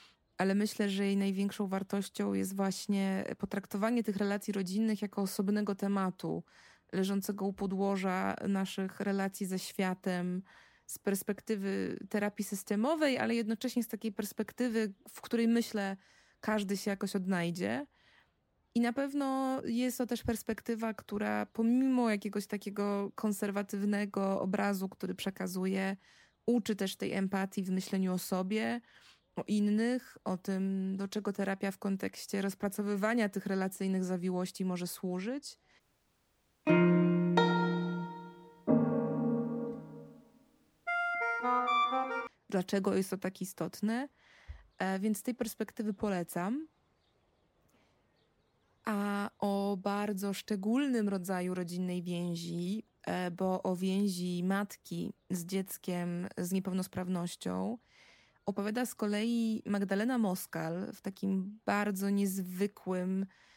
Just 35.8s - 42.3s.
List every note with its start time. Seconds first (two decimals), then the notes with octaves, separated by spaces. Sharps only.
36.67 F3 D#4
37.37 A#4
38.67 D#3 A3 A#3 C4 C#4
40.87 F5
41.21 A#4
41.43 B3
41.67 D6
41.92 C4
42.10 A#4